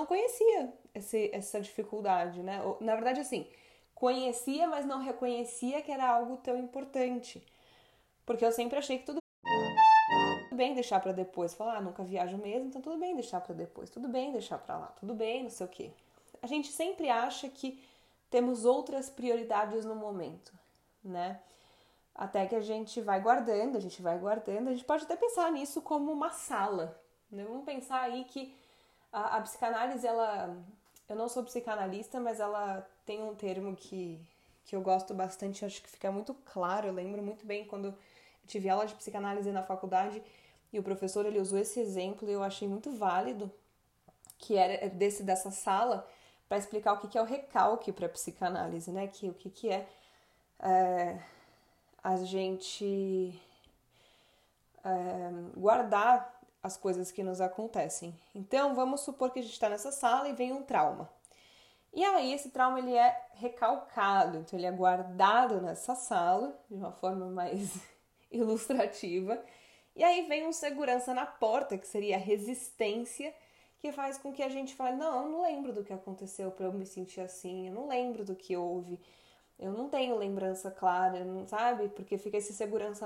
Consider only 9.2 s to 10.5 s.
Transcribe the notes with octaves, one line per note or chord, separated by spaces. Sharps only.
F2 D3 A3 A#5
A5
F2 D3 G3 A#3 A#5